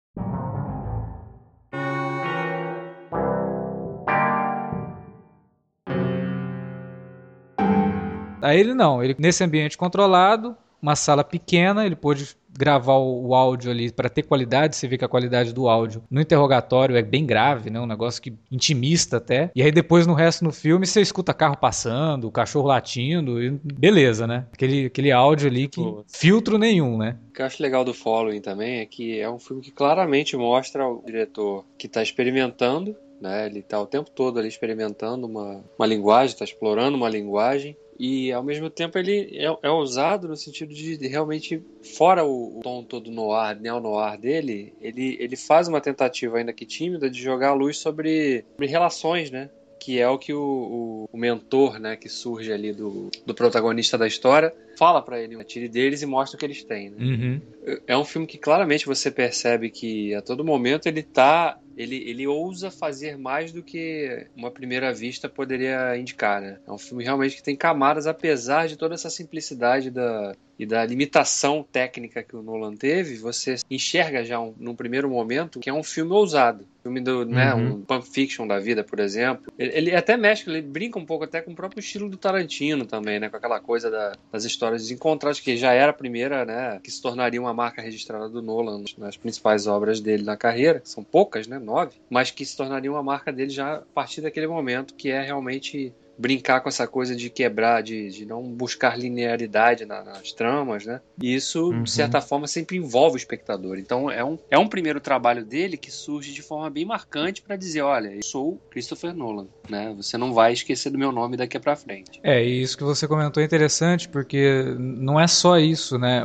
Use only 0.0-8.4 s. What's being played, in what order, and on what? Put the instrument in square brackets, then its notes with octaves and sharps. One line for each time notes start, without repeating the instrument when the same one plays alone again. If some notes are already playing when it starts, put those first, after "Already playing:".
[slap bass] A#2 F#3 G3
G#2 C3 F3
C#3 G3
G#1 G2 G#3 C4
A1 E2 A2 C3
[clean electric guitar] C#3 [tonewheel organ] F4 C#5 G5 [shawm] F#4
[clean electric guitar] E3 C#4 A#4
[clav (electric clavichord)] C2 E3
D3 G3 A#3 D#4 G4 D5
[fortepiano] F#2 C3
E2 G2 G#3 A4 G5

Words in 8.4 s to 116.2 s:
Aí ele não, ele nesse ambiente controlado, uma sala pequena, ele pôde gravar o, o áudio ali para ter qualidade, você vê que a qualidade do áudio no interrogatório é bem grave, né? Um negócio que intimista até. E aí depois no resto no filme você escuta carro passando, cachorro latindo, e beleza, né? Aquele, aquele áudio ali que Pô. filtro nenhum, né? O que eu acho legal do Following também é que é um filme que claramente mostra o diretor que está experimentando né? Ele está o tempo todo ali experimentando uma, uma linguagem, está explorando uma linguagem e ao mesmo tempo ele é, é ousado no sentido de, de realmente fora o, o, tom todo noir, neo-noir dele, ele, ele faz uma tentativa ainda que tímida de jogar a luz sobre, sobre relações, né? que é o que o, o, o, mentor, né, que surge ali do, do protagonista da história, fala para ele, atire deles e mostra o que eles têm. Né? Uhum. É um filme que claramente você percebe que a todo momento ele tá ele, ele ousa fazer mais do que uma primeira vista poderia indicar, né? É um filme realmente que tem camadas, apesar de toda essa simplicidade da, e da limitação técnica que o Nolan teve, você enxerga já um, num primeiro momento que é um filme ousado. Filme do, né, Uhum. um Pulp Fiction da vida, por exemplo. Ele, ele até mexe, ele brinca um pouco até com o próprio estilo do Tarantino também, né? Com aquela coisa da- das histórias desencontradas, que já era a primeira, né? Que se tornaria uma marca registrada do Nolan nas principais obras dele na carreira. que São poucas, né? Nove. Mas que se tornaria uma marca dele já a partir daquele momento, que é realmente brincar com essa coisa de quebrar, de, de não buscar linearidade na- nas tramas, né? E isso, Uhum. de certa forma, sempre envolve o espectador. Então é um, é um primeiro trabalho dele que surge de forma bem marcante para dizer, olha, eu sou Christopher Nolan, né? Você não vai esquecer do meu nome daqui pra frente. É, e isso que você comentou é interessante, porque não é só isso, né?